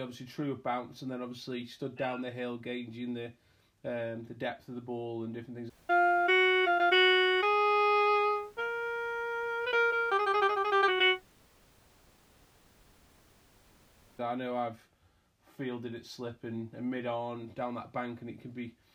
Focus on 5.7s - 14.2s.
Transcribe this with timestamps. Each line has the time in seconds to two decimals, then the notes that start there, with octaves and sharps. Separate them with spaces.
5.89 F4
6.28 F#4
6.66 F4
6.79 F4
6.92 F#4
7.42 G#4
8.58 A#4
9.66 B4
9.73 A#4
9.92 A#4
10.11 G4
10.19 G#4
10.26 G4
10.34 G#4
10.42 G4
10.49 G#4
10.56 G4
10.64 G#4
10.72 G4
10.82 G4
10.88 F#4
11.00 F#4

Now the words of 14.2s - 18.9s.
I know I've fielded it slip and, and mid on down that bank, and it can be